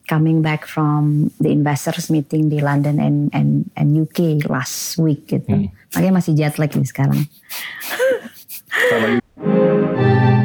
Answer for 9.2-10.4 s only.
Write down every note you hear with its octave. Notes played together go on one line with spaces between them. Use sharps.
D#3 F3 F#3 G#3 C4
G#2 B2 G4 A5